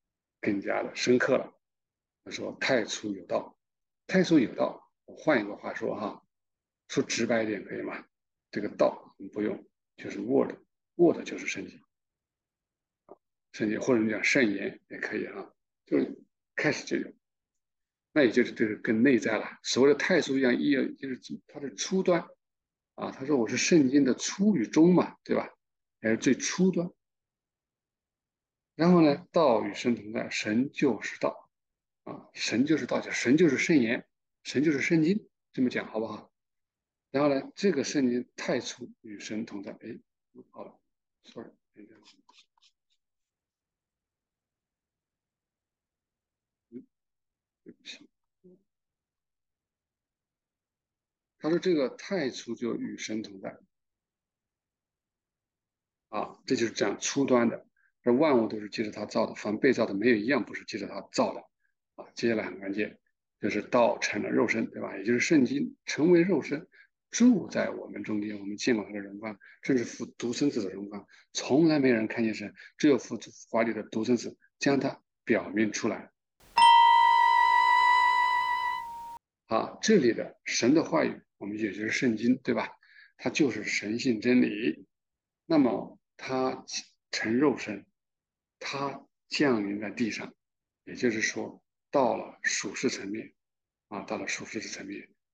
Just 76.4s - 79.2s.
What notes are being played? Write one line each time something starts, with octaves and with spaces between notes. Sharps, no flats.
A#5 B5 G7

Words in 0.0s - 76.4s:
更加的深刻了。他说：“太初有道，太初有道。”我换一个话说哈，说直白一点可以吗？这个道不用，就是 word，word 就是圣经，圣经或者你讲圣言也可以啊，就是开始就有。那也就是这个更内在了。所谓的太初一样一，就是它的初端啊。他说我是圣经的初与终嘛，对吧？还是最初端。然后呢，道与神同在，神就是道啊，神就是道，就神就是圣言，神就是圣经，这么讲好不好？然后呢，这个圣经太初与神同在，哎，好了，sorry，对 不起，他说这个太初就与神同在啊，这就是这样初端的。这万物都是借着他造的，凡被造的没有一样不是借着他造的啊。接下来很关键，就是道成了肉身，对吧？也就是圣经成为肉身，住在我们中间，我们见过他的荣光，这是父独生子的荣光，从来没有人看见神，只有父怀里的独生子将他表明出来。